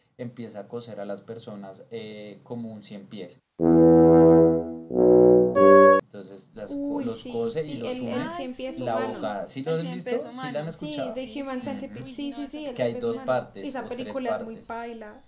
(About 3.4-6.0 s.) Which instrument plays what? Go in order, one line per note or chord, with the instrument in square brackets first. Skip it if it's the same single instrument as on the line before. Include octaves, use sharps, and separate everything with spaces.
[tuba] E2
B1
[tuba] G2 [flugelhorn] C#5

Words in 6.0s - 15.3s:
Entonces las, los cose y los une. la abogada. ¿Sí lo han visto? ¿Sí la han escuchado? Sí, de Human Centipede. Sí, sí, sí. Que hay dos partes. Esa película es muy paila.